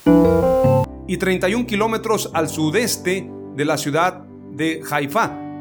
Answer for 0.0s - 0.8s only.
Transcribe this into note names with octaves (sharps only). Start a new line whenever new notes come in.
C2 E3 F3 D4
F2 A#4
D1 C4
G#2 C#3 A#3 A5